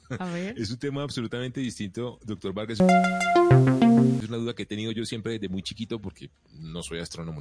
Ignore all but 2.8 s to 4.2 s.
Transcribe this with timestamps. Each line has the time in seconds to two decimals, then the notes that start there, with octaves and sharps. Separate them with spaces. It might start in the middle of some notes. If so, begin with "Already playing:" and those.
Already playing: F#3
2.89 F5
3.04 F5
3.21 F5
3.36 F4
3.51 C3
3.67 C3
3.82 A#3
3.97 C3